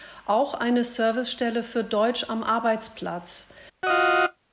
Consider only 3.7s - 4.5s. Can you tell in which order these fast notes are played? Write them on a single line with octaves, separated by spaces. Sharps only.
F#4 D#5 F4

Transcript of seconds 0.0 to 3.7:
auch eine Servicestelle für Deutsch am Arbeitsplatz.